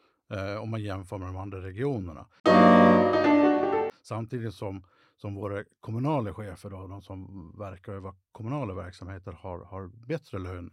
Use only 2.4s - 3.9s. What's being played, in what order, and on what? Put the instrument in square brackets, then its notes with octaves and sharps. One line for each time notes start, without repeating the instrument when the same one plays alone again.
[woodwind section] G2 F#3 A#3 F#4 [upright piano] D#4
[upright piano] D#4
D4
F#4
G4
A4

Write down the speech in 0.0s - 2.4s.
eh, om man jämför med de andra regionerna.